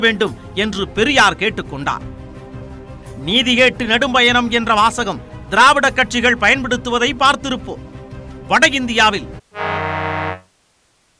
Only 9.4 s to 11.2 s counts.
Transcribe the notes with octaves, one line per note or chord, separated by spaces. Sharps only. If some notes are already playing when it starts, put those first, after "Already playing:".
F#2 D#3 G#3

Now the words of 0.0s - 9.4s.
வேண்டும் என்று பெரியார் கேட்டுக்கொண்டார். நீதி கேட்டு நெடும்பயணம் என்ற வாசகம் திராவிட கட்சிகள் பயன்படுத்துவதை பார்த்திருப்போம். வட இந்தியாவில்